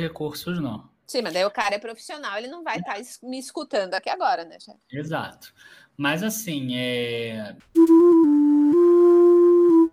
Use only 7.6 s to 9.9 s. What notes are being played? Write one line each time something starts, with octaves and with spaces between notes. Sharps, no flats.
E4
E4
F4
E4
D4
F4
E4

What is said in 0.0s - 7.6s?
recursos, não. Sim, mas daí o cara é profissional, ele não vai estar é. tá me escutando aqui agora, né, chefe? Exato. Mas assim, é...